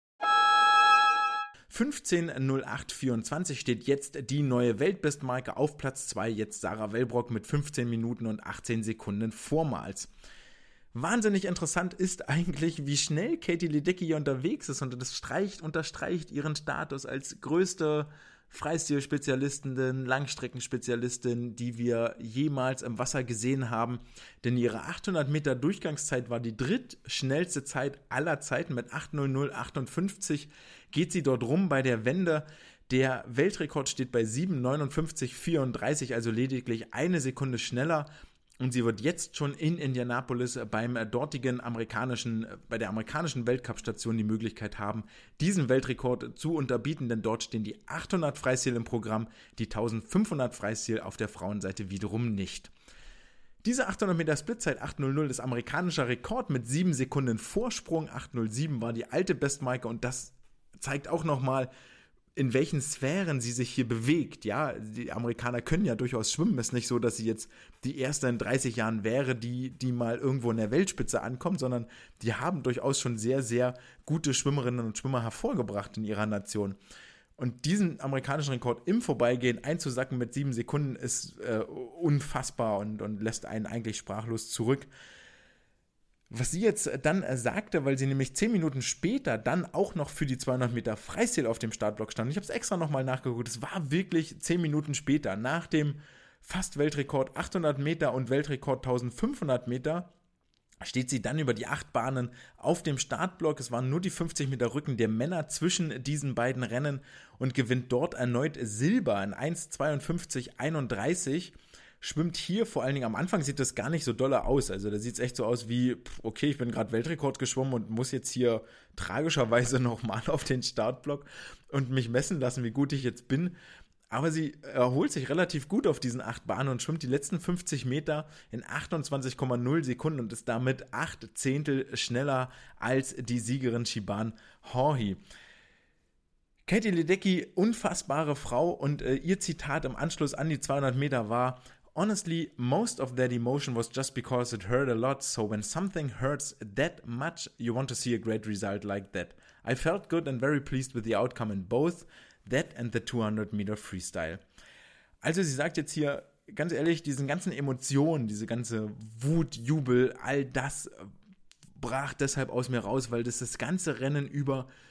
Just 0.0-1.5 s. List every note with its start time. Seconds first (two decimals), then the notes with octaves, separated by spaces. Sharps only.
0.23 G#5 E6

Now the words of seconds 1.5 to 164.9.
15.08.24 steht jetzt die neue Weltbestmarke auf Platz 2. Jetzt Sarah Wellbrock mit 15 Minuten und 18 Sekunden vormals. Wahnsinnig interessant ist eigentlich, wie schnell Katie Ledecky hier unterwegs ist und das streicht, unterstreicht ihren Status als größte Freistil-Spezialistin, Langstreckenspezialistin, die wir jemals im Wasser gesehen haben. Denn ihre 800 Meter Durchgangszeit war die drittschnellste Zeit aller Zeiten mit 8.00.58 geht sie dort rum bei der Wende. Der Weltrekord steht bei 7,59,34, also lediglich eine Sekunde schneller. Und sie wird jetzt schon in Indianapolis beim dortigen amerikanischen, bei der amerikanischen Weltcup-Station die Möglichkeit haben, diesen Weltrekord zu unterbieten, denn dort stehen die 800 Freistil im Programm, die 1500 Freistil auf der Frauenseite wiederum nicht. Diese 800 Meter Splitzeit 8.00 ist amerikanischer Rekord mit 7 Sekunden Vorsprung. 8.07 war die alte Bestmarke und das zeigt auch nochmal, in welchen Sphären sie sich hier bewegt. Ja, die Amerikaner können ja durchaus schwimmen. Es ist nicht so, dass sie jetzt die erste in 30 Jahren wäre, die, die mal irgendwo in der Weltspitze ankommt, sondern die haben durchaus schon sehr, sehr gute Schwimmerinnen und Schwimmer hervorgebracht in ihrer Nation. Und diesen amerikanischen Rekord im Vorbeigehen einzusacken mit sieben Sekunden ist äh, unfassbar und, und lässt einen eigentlich sprachlos zurück. Was sie jetzt dann sagte, weil sie nämlich zehn Minuten später dann auch noch für die 200 Meter Freistil auf dem Startblock stand. Ich habe es extra nochmal nachgeguckt. Es war wirklich zehn Minuten später, nach dem fast Weltrekord 800 Meter und Weltrekord 1500 Meter, steht sie dann über die acht Bahnen auf dem Startblock. Es waren nur die 50 Meter Rücken der Männer zwischen diesen beiden Rennen und gewinnt dort erneut Silber in 1,52,31 schwimmt hier vor allen Dingen am Anfang sieht das gar nicht so dolle aus. Also da sieht es echt so aus wie, okay, ich bin gerade Weltrekord geschwommen und muss jetzt hier tragischerweise nochmal auf den Startblock und mich messen lassen, wie gut ich jetzt bin. Aber sie erholt sich relativ gut auf diesen acht Bahnen und schwimmt die letzten 50 Meter in 28,0 Sekunden und ist damit acht Zehntel schneller als die Siegerin Shiban Horhi. Katie Ledecky, unfassbare Frau und äh, ihr Zitat im Anschluss an die 200 Meter war, Honestly, most of that emotion was just because it hurt a lot. So when something hurts that much, you want to see a great result like that. I felt good and very pleased with the outcome in both. That and the 200 Meter Freestyle. Also sie sagt jetzt hier, ganz ehrlich, diesen ganzen Emotionen, diese ganze Wut, Jubel, all das brach deshalb aus mir raus, weil das das ganze Rennen über